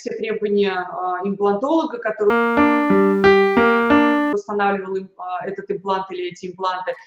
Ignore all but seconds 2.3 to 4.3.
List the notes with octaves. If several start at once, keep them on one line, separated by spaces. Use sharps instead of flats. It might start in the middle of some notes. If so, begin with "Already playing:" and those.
Already playing: A#3
D4
G3
G4
A#3
D4